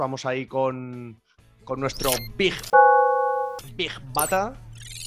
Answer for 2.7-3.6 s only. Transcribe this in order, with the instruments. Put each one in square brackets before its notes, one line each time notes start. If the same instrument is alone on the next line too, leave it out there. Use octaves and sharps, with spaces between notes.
[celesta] B4 C5 G#5 C#6 F#6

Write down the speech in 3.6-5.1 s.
Big Bata.